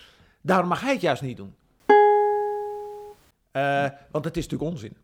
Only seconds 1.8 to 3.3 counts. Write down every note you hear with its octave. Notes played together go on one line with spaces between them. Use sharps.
G#4